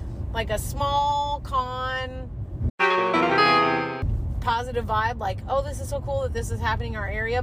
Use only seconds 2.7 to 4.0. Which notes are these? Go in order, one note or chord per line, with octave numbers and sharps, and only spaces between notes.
F#3 G4
G#4
A#2
E2 E4
F4
C3 G4
G#4
E2
C3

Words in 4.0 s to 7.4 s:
positive vibe like oh this is so cool that this is happening in our area